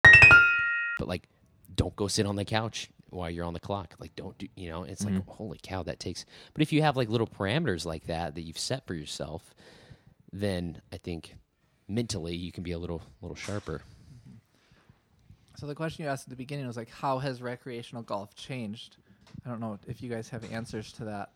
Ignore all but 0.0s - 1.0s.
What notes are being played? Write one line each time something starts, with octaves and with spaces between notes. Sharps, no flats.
A#6
E7
D#7
F6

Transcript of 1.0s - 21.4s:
But like, don't go sit on the couch while you're on the clock. Like, don't do you know? It's Mm-hmm. like holy cow, that takes. But if you have like little parameters like that that you've set for yourself, then I think mentally you can be a little little sharper. So the question you asked at the beginning was like, how has recreational golf changed? I don't know if you guys have answers to that.